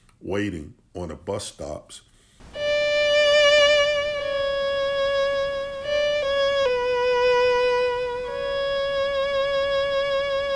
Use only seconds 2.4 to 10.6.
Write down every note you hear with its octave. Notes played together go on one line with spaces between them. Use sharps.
D5
C#5
D5
C#5
B4
C#5